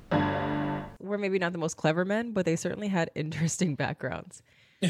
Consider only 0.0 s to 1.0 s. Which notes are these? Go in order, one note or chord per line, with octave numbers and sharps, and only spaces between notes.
G1 D2 G2 G#6